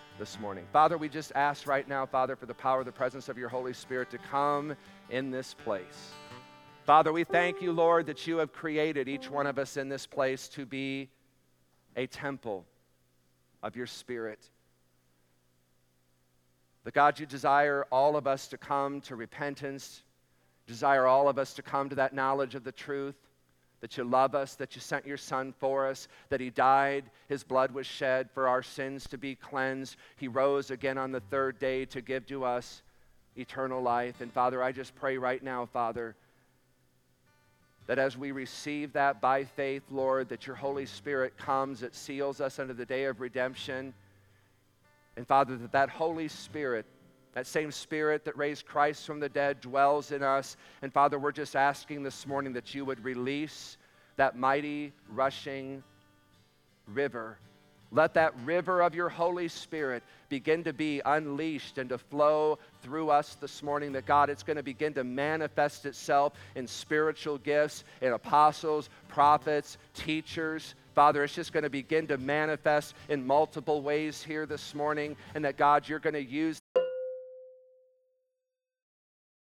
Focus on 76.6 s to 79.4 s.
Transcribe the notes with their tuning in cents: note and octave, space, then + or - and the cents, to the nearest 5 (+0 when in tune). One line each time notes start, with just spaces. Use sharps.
C5 -35